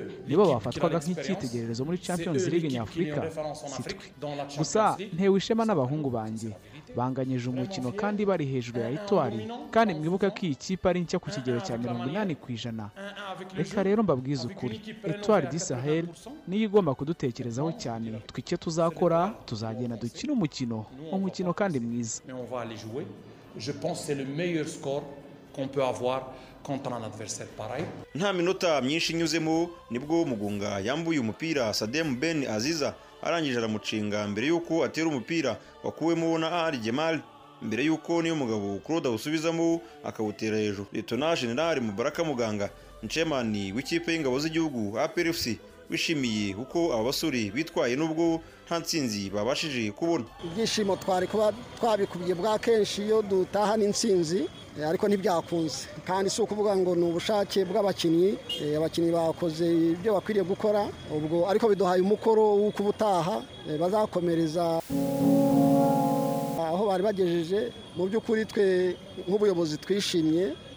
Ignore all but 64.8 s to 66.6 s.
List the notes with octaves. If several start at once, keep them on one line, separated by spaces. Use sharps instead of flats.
C#3 F3 A#3 C#4
C4
C#3 F3 A3 C4 C#4
D#3 A#3 C#4
C#4
C4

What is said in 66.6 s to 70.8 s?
aho bari bagejeje. Mu by'ukuri twe nk'ubuyobozi twishimye